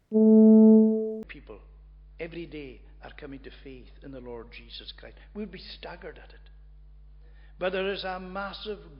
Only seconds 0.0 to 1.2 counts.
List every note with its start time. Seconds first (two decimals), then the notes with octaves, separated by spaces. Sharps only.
0.13 A3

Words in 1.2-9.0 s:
people every day are coming to faith in the Lord Jesus Christ. We'd be staggered at it. But there is a massive